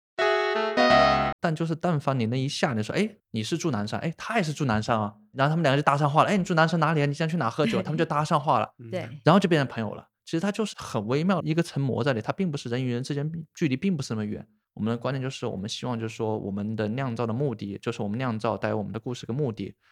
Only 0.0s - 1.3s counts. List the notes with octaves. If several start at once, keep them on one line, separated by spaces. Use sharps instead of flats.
F#4 G#4 E5
A3
B3 F#4 D#5 F5
C#2 E5 F#5